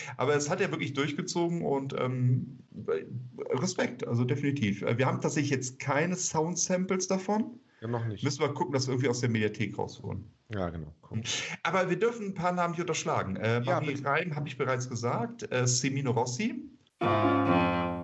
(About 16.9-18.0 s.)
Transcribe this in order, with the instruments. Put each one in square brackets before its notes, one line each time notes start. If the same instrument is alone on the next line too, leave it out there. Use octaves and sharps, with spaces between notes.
[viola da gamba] G#2 [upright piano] F4
[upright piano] E4
C#4 F4
[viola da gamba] F2